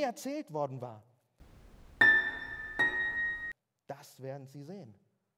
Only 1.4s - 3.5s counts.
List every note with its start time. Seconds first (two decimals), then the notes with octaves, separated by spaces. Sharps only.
2.01 A6
2.79 A#6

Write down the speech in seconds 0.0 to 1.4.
erzählt worden war,